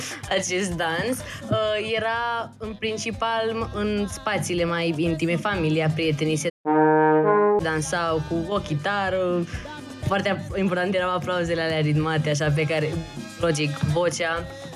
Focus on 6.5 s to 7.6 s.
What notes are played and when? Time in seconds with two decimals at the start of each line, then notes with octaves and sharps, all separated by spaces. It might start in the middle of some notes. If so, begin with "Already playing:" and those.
6.66 D#3
7.24 G#3